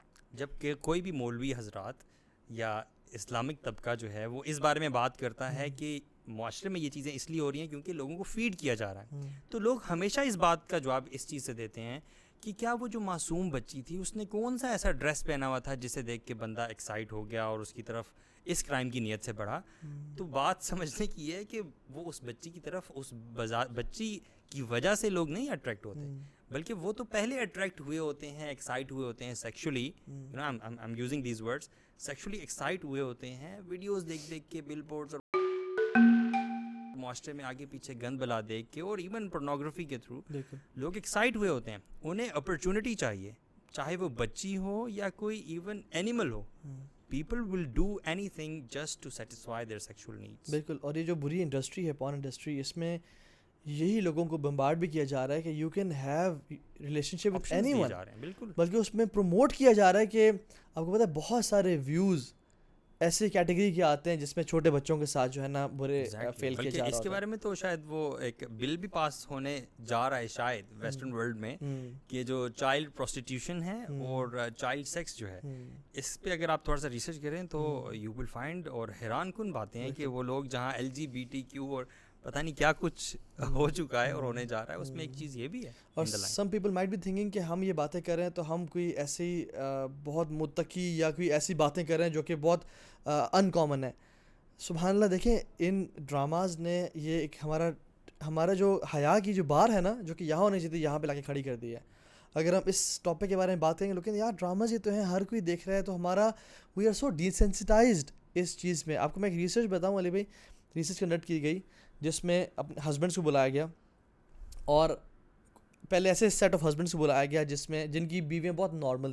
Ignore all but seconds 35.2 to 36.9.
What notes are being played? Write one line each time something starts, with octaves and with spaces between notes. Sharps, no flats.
F#4
A4
A#3
G5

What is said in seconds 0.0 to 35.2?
جبکہ کوئی بھی مولوی حضرات یا اسلامک طبقہ جو ہے وہ اس بارے میں بات کرتا ہے کہ معاشرے میں یہ چیزیں اس لیے ہو رہی ہیں کیونکہ لوگوں کو فیڈ کیا جا رہا ہے۔ تو لوگ ہمیشہ اس بات کا جواب اس چیز سے دیتے ہیں کہ کیا وہ جو معصوم بچی تھی اس نے کون سا ایسا ڈریس پہنا ہوا تھا جسے دیکھ کے بندہ ایکسائٹ ہو گیا اور اس کی طرف اس کرائم کی نیت سے بڑھا۔ تو بات سمجھنے کی ہے کہ وہ اس بچی کی طرف اس بچی کی وجہ سے لوگ نہیں اٹریکٹ ہوتے۔ بلکہ وہ تو پہلے اٹریکٹ ہوئے ہوتے ہیں ایکسائٹ ہوئے ہوتے ہیں sexually using these words sexually excite ہوئے ہوتے ہیں ویڈیوز دیکھ دیکھ کے بل بورڈس اور